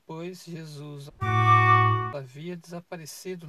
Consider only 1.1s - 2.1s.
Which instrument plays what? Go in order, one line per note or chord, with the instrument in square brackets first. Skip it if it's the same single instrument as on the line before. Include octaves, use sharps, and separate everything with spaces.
[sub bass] A2 [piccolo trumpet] F#4 [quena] D6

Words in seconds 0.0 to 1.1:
pois Jesus